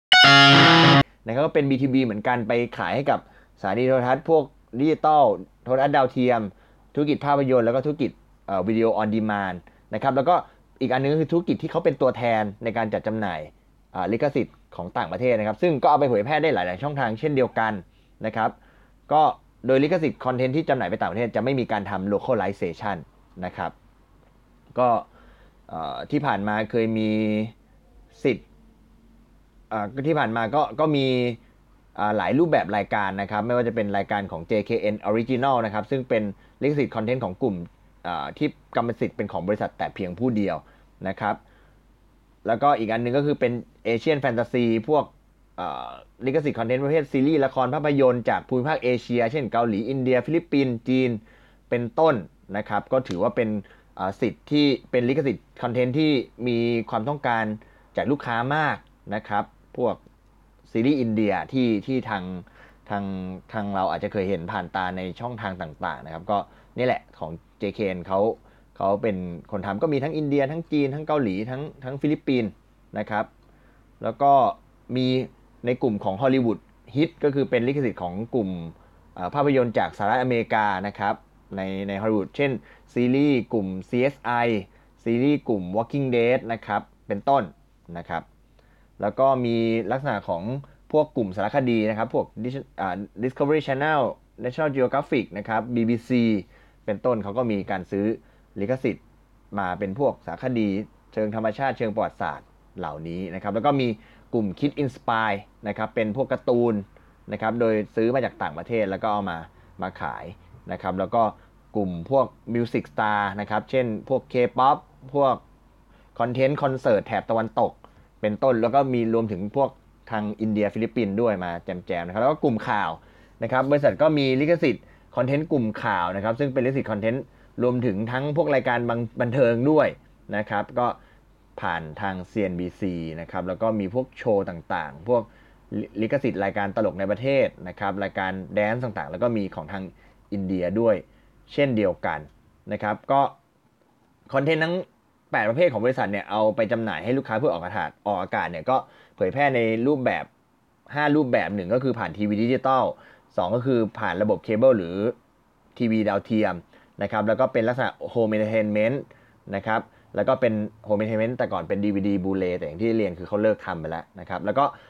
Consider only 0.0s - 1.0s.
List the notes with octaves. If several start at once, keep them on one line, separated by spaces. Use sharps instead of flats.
F#5
C#3 F5
E3
C#3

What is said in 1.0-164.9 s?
นะครับก็เป็น B2B เหมือนกันไปขายให้กับ สถานีโทรทัศน์พวกดิจิตอลโทรทัศน์ดาวเทียมธุรกิจภาพยนตร์แล้วก็ธุรกิจ video on demand นะครับแล้วก็อีกอันนึงคือธุรกิจที่เขาเป็นตัวแทนในการจัดจำหน่ายลิขสิทธิ์ของต่างประเทศนะครับ ซึ่งก็เอาไปเผยแพร่ได้หลาย ๆ ช่องทางเช่นเดียวกันนะครับก็ โดยลิขสิทธิ์คอนเทนต์ที่จำหน่ายไปต่างประเทศจะไม่มีการทำ localization นะครับก็ที่ผ่านมาเคยมีสิทธิ์ที่ผ่านมาก็ก็มี หลายรูปแบบรายการนะครับ ไม่ว่าจะเป็นรายการของ JKN Original นะครับ ซึ่งเป็น ลิขสิทธิ์คอนเทนต์ของกลุ่มที่กรรมสิทธิ์เป็นของบริษัทแต่เพียงผู้เดียวนะครับแล้วก็อีกอันนึงก็คือเป็น Asian Fantasy พวก ลิขสิทธิ์คอนเทนต์ประเภทซีรีส์ละครภาพยนตร์จากภูมิภาคเอเชีย เช่นเกาหลีอินเดีย ฟิลิปปินส์จีนเป็นต้นนะครับ ก็ถือว่าเป็นสิทธิ์ที่เป็นลิขสิทธิ์คอนเทนต์ที่มีความต้องการจากลูกค้ามากนะครับพวกซีรีส์อินเดียที่ที่ทางทางทางเราอาจจะเคยเห็นผ่านตาในช่องทางต่างๆนะครับ ก็นี่แหละของ JK เขา เขาเป็นคนทำก็มีทั้งอินเดีย ทั้งจีน ทั้งเกาหลีทั้งทั้งฟิลิปปินส์นะครับแล้วก็มี ในกลุ่มของ Hollywood Hit ก็คือเป็นลิขสิทธิ์ของกลุ่ม ภาพยนตร์จากสหรัฐอเมริกานะครับในในฮอลลีวูดเช่น ซีรีส์กลุ่ม CSI ซีรีส์กลุ่ม Walking Dead นะครับเป็นต้น นะครับแล้วก็มีลักษณะของพวกกลุ่มสารคดีนะครับพวก Discovery Channel National Geographic นะครับ BBC เป็นต้นเขาก็มีการซื้อลิขสิทธิ์มาเป็นพวกสารคดีเชิงธรรมชาติเชิงประวัติศาสตร์เหล่านี้นะครับแล้วก็มี กลุ่ม Kids Inspired นะครับเป็นพวกการ์ตูนนะครับโดยซื้อมาจากต่างประเทศแล้วก็เอามามาขายนะครับแล้วก็ กลุ่มพวก Music Star นะครับเช่นพวก K-POP พวกคอนเทนต์คอนเสิร์ตแถบตะวันตกเป็นต้นแล้วก็มีรวมถึงพวกทางอินเดียฟิลิปปินส์ด้วยมาแจมๆนะครับแล้วก็กลุ่มข่าวนะครับบริษัทก็มีลิขสิทธิ์คอนเทนต์กลุ่มข่าวนะครับซึ่งเป็นลิขสิทธิ์คอนเทนต์รวมถึงทั้งพวกรายการบันเทิงด้วยนะครับก็ ผ่านทาง CNBC นะครับแล้วก็มีพวกโชว์ต่างๆ พวกลิขสิทธิ์รายการตลกในประเทศนะครับรายการแดนซ์ต่างๆ แล้วก็มีของทางอินเดียด้วยเช่นเดียวกันนะครับก็คอนเทนต์ทั้ง 8 ประเภทของบริษัทเนี่ยเอาไปจำหน่ายให้ลูกค้าเพื่อออกอากาศออกอากาศเนี่ยก็ เผยแพร่ในรูปแบบ 5 รูปแบบหนึ่งก็คือผ่านทีวีดิจิตอล 2ก็คือผ่านระบบเคเบิลหรือ ทีวีดาวเทียม นะครับแล้วก็เป็นลักษณะ home entertainment นะครับ แล้วก็เป็น home entertainment แต่ก่อนเป็น DVD Blu-ray แต่อย่างที่เรียนคือเขาเลิกทำไปแล้วนะครับ แล้วก็